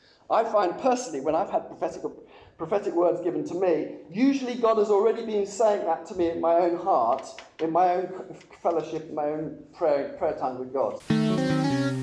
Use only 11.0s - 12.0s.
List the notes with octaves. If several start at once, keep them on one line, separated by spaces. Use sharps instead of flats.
D#3 A3
F#3
C4
D#3
C#4
C3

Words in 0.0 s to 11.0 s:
I find personally, when I've had prophetic, prophetic words given to me, usually God has already been saying that to me in my own heart, in my own fellowship, in my own prayer, prayer time with God.